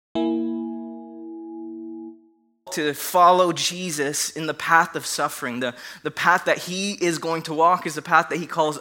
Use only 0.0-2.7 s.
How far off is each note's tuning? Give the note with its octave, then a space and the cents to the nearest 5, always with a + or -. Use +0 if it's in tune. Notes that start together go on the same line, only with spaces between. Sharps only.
A#3 +0 E4 +0 G#5 +0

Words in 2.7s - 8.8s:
to follow Jesus in the path of suffering. The, the path that he is going to walk is the path that he calls